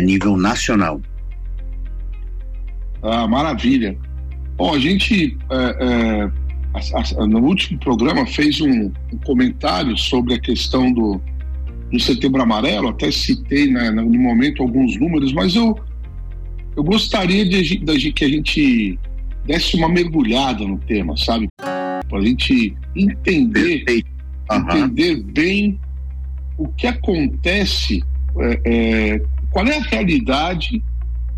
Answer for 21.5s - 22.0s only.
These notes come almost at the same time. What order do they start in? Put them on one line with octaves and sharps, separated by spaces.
G4 C#4 F#3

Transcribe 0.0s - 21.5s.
a nível nacional. Ah, maravilha. Bom, a gente é, é, no último programa fez um, um, comentário sobre a questão do, do Setembro Amarelo. Até citei né, no momento alguns números, mas eu eu gostaria de, de que a gente desse uma mergulhada no tema, sabe?